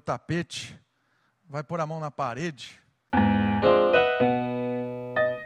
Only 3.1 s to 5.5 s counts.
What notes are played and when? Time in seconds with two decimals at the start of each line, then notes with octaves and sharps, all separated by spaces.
3.13 E2 G#2
3.62 F3 G#3 C4 D4
3.93 B4 D#5 E5 F#5
4.20 B2 B3
5.16 D#5 A6